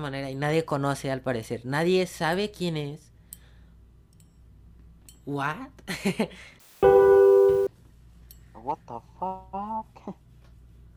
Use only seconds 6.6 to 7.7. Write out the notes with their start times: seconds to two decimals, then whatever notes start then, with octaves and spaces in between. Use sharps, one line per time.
6.83 G4 B4